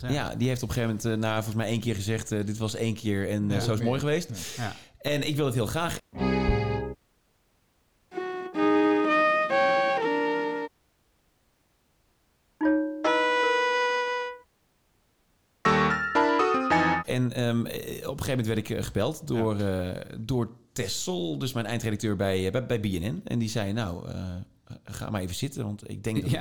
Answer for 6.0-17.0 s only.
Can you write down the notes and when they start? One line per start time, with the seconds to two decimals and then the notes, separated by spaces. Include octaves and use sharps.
6.16 C2 G#4
6.48 A2
8.13 F#4
8.56 D#4 G#4
9.08 D#5
9.51 C#5 G5
10.01 D4 A#4
12.61 D#4 F4 C#5
13.04 E4 B4 D#5 E6
13.43 A#4
15.65 D#2 G3 A4 C#6 E6 A#6
15.90 F6 A6
16.15 D4 E4 A#4 A5 B5
16.39 F#4 A4 D#6
16.54 C4
16.70 F2 E3 D#4 G#5 A6 C#7